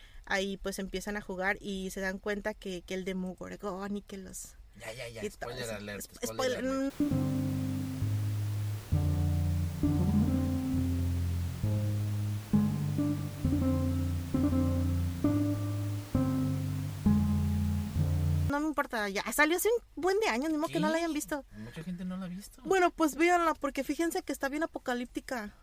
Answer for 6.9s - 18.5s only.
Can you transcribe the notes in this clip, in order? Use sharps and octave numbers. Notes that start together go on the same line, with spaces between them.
D4
G2 D3 C4
G#2
F2 D3
F2 D3 D4
F3
G3
G#3
A#3
C4
F2 C3
G#2
G2 D3 G#3
D4
F2 D3 C4
D4
C4
F2 D3 C4
D4
C4
G#2 D4
G2 D3 C4
F2 D3 G#3
F2 D3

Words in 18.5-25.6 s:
no me importa, ya salió hace un buen de años, ni modo que no la hayan visto. Mucha gente no la ha visto. Bueno, pues véanla, porque fíjense que está bien apocalíptica.